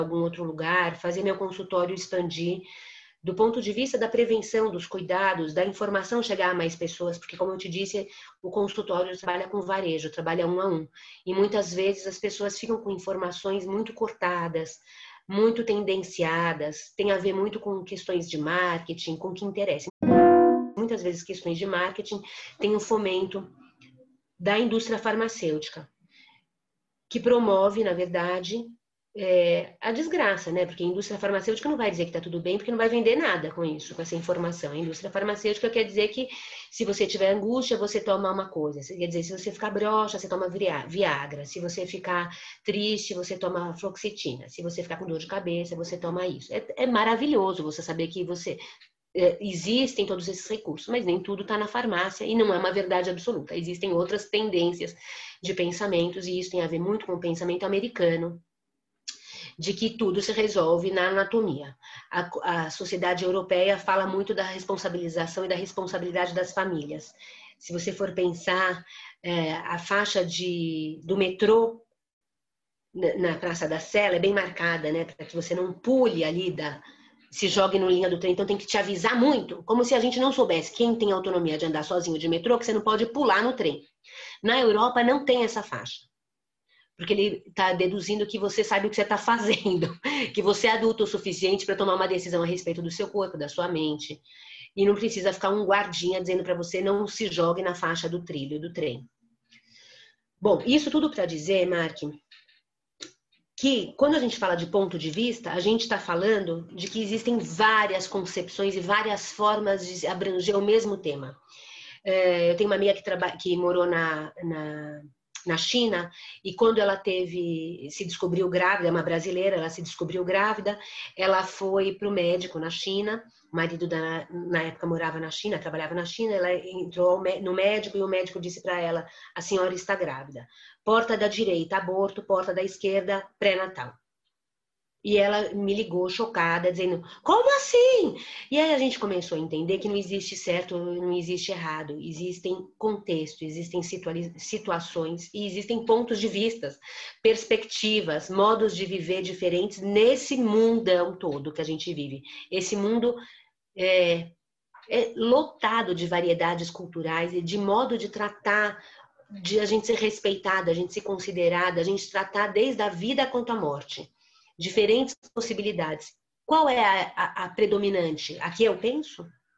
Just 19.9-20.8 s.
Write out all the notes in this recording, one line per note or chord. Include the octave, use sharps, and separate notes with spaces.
B3 D#4 F4